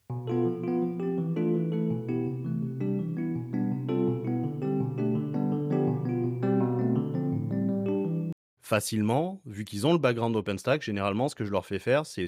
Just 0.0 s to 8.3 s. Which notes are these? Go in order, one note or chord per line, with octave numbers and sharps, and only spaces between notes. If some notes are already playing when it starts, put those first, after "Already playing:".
B2
B3 F4 A4
F3
B3 F4
F3
C4 G4
E3
A3 D4 F4 A4
E3
A3 E4 A4
B2
B3 E4 G4
C3
E3 A3
C3
G3 D4 G4
E3
B3 E4
B2
G3 B3 D4
C3
G3 C4 F4 A4
B2
B3 E4
D3
G3 C4 G4
B2
A3 D4 G4
D3
G3 B3 D4
D3
F3 B3 D4 G4
B2
B3 F4
B2
G3 C4 G4
B2
A3 C4
D3
F3 C4
A2
G3 C4
G3
D4 G4
E3